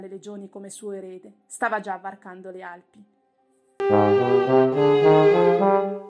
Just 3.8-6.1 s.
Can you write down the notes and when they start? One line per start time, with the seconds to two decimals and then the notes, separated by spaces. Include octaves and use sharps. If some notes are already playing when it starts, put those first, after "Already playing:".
Already playing: G4
3.90 G#2
4.19 B2
4.47 C3
4.74 D3 G#4
5.03 D#3
5.32 F3
5.60 G3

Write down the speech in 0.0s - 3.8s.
alle legioni come suo erede, stava già varcando le Alpi.